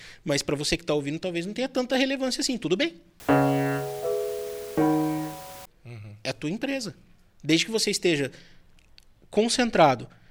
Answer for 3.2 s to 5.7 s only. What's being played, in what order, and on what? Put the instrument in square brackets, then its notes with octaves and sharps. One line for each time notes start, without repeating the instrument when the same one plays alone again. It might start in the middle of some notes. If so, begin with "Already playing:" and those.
[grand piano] C#3 [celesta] G#4 B4 D#5 F#5
[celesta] G#4 B4 E5
[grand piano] D#3 [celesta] C#5 F#5 B5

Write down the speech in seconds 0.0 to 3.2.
Mas para você que está ouvindo, talvez não tenha tanta relevância assim. Tudo bem.